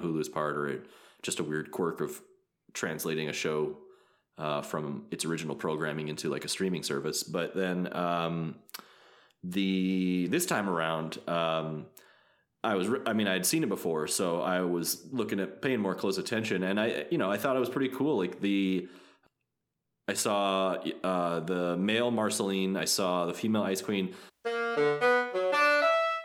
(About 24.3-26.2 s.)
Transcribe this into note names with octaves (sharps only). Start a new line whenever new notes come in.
A#3
D3
B3
F#3
D4
E5